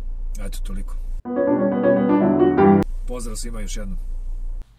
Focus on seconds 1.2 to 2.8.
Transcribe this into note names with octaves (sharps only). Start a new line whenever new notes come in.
B3
C#4
B2 G3 D4
C#4
B3
B2 G3 C#4
B3
D4
E2 D3 F#3 E4
F#4
G2 E3 G3 G4